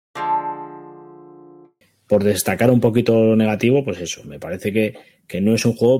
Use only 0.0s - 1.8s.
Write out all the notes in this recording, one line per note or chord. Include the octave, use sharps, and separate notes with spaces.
D3 F3 G#3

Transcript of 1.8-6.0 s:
por destacar un poquito lo negativo, pues eso, me parece que, no es un juego